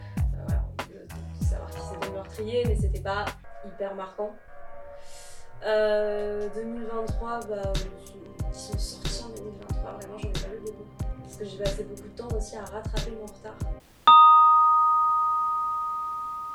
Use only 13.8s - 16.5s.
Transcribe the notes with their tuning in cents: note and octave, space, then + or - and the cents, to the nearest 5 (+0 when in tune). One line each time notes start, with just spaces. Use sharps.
A#5 +5 D#6 +0